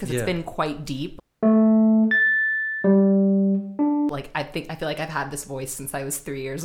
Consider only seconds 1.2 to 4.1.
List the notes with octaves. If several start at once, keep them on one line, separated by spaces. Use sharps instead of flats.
A3
A6
G3
D4